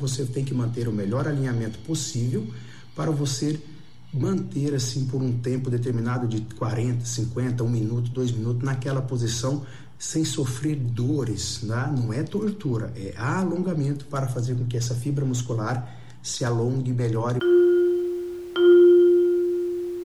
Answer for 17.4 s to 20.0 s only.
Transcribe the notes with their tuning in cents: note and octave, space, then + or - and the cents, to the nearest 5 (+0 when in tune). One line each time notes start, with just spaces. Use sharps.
F4 +15
F4 +10